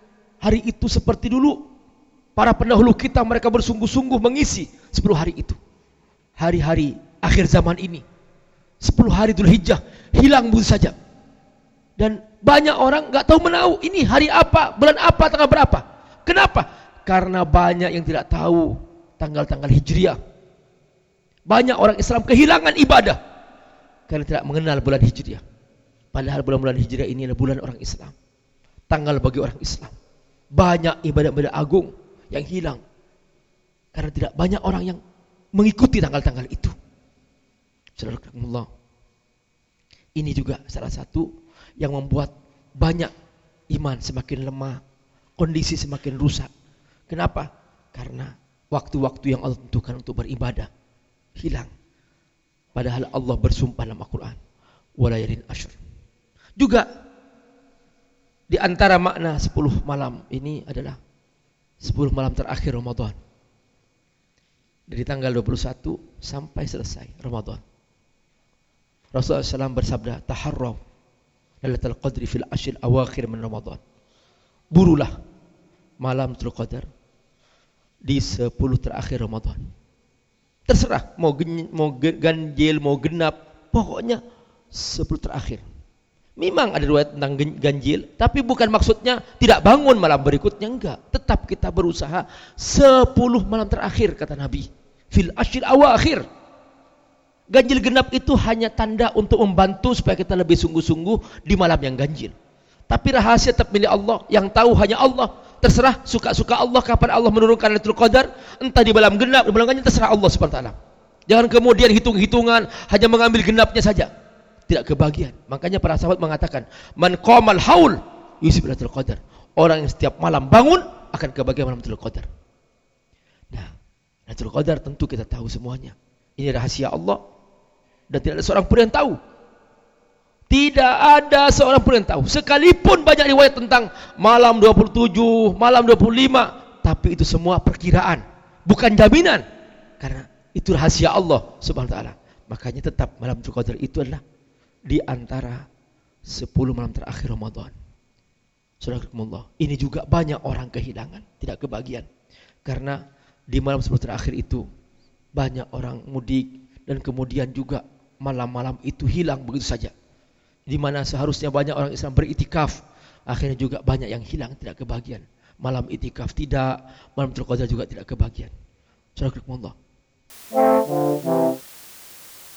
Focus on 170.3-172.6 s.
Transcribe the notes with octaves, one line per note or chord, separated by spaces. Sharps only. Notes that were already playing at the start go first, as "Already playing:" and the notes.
A3 C4
D3 F3
C3 E3